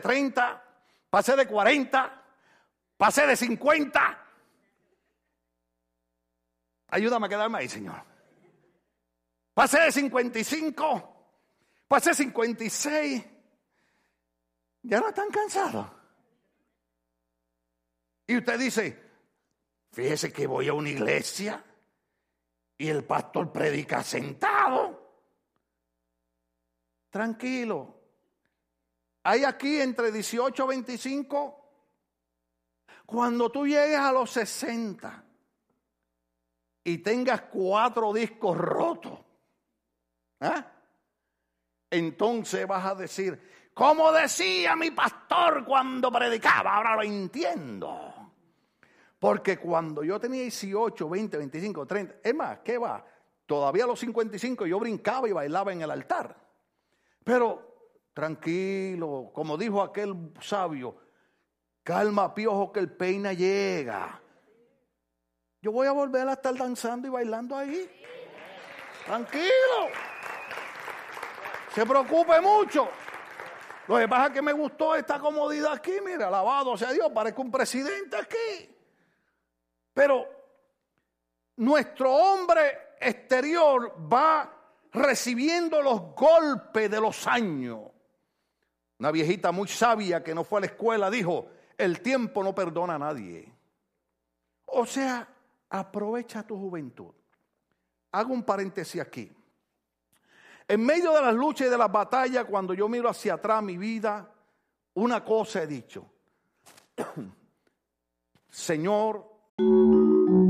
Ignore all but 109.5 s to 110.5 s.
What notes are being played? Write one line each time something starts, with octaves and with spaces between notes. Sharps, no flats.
A3 F#4
D#4
F#3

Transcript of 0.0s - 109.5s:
30, pasé de 40, pasé de 50. Ayúdame a quedarme ahí, Señor. Pasé de 55, pasé de 56. Ya no están cansados. Y usted dice, fíjese que voy a una iglesia y el pastor predica sentado. Tranquilo. Hay aquí entre 18 y 25. Cuando tú llegues a los 60 y tengas cuatro discos rotos, ¿eh? entonces vas a decir, como decía mi pastor cuando predicaba, ahora lo entiendo. Porque cuando yo tenía 18, 20, 25, 30, es más, ¿qué va? Todavía a los 55 yo brincaba y bailaba en el altar. Pero tranquilo, como dijo aquel sabio, calma piojo que el peina llega. Yo voy a volver a estar danzando y bailando ahí. Tranquilo. Se preocupe mucho. Lo que pasa es que me gustó esta comodidad aquí, mira, alabado sea Dios, parezco un presidente aquí. Pero nuestro hombre exterior va recibiendo los golpes de los años. Una viejita muy sabia que no fue a la escuela dijo, el tiempo no perdona a nadie. O sea, aprovecha tu juventud. Hago un paréntesis aquí. En medio de las luchas y de las batallas, cuando yo miro hacia atrás mi vida, una cosa he dicho. Señor,